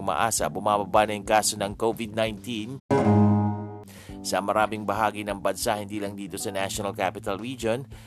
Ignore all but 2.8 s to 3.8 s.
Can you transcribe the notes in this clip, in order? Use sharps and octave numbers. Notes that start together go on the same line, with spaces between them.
C#3
F2
G#2